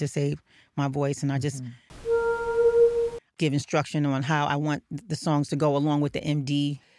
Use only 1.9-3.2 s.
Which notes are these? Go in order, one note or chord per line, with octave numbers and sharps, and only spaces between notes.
A#4